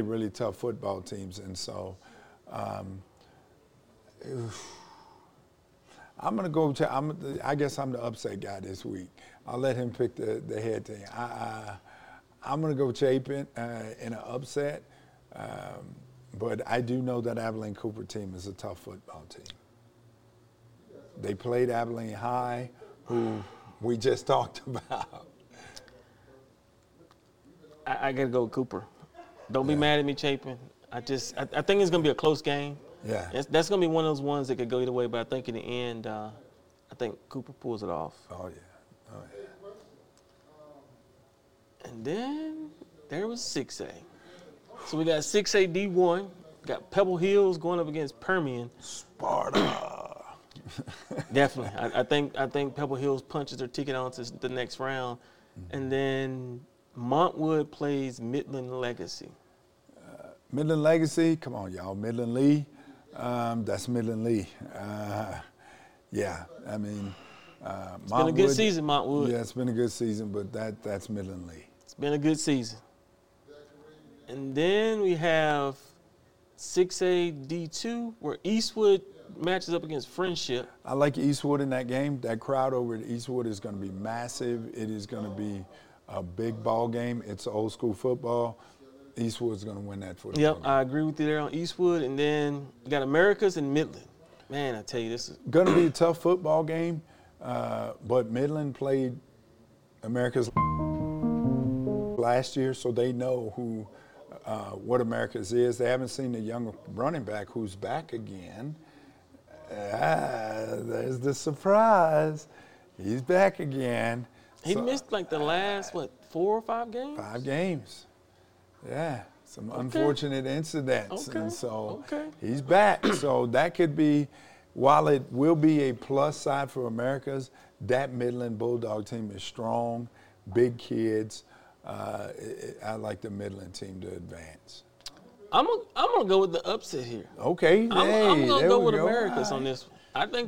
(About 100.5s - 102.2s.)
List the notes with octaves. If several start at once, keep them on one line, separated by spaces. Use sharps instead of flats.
D#2 C6
D#4
D#3
A#3
C3
C3
G#3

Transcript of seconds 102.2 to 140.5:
last year, so they know who uh, what America's is. They haven't seen the young running back who's back again. Ah, there's the surprise. He's back again. he So- missed like the last what four or five games. Five games. Yeah, some unfortunate incidents. Okay, And so okay. he's back. so that could be, while it will be a plus side for America's, that Midland Bulldog team is strong, big kids. Uh, it- I like the Midland team to advance. I'm gonna, I'm gonna go with the upset here. Okay, I'm, hey, I'm gonna go with go. Americas All on this one. I think